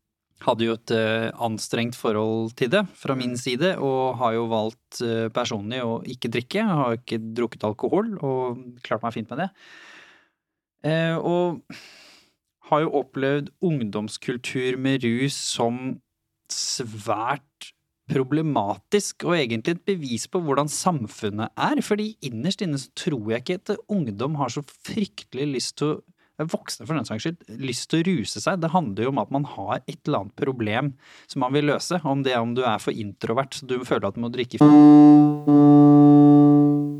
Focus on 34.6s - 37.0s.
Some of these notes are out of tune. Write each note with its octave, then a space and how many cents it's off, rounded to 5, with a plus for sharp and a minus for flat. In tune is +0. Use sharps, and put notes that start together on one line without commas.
D3 +15
D3 -15